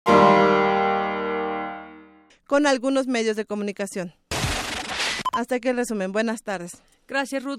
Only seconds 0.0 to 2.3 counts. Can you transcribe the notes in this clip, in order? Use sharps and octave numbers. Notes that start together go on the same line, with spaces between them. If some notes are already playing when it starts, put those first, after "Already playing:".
D#2 G3 A#4 F5 C6